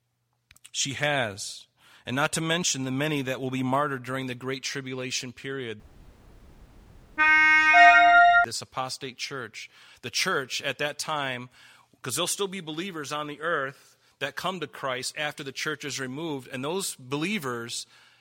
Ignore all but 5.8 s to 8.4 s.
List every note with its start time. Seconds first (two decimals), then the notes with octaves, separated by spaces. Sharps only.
7.19 D#4
7.73 F5 A#6